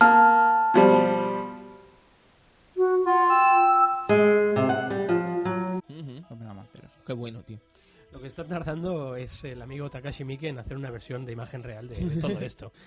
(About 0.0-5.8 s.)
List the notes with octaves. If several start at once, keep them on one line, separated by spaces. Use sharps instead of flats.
A#3 A5 F6
B2 F3 G3
F#4
F4 F#5
G5 E6
G#3
C3
F#5
G3
F3
F#3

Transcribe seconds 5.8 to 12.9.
Los Mega Man ceros. Qué bueno, tío. Lo que está tardando es el amigo Takashi Miike en hacer una versión de imagen real de, de todo esto.